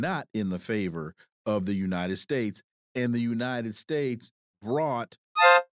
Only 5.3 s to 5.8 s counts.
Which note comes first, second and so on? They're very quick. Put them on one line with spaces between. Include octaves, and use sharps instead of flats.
D#6 A5 F5 C5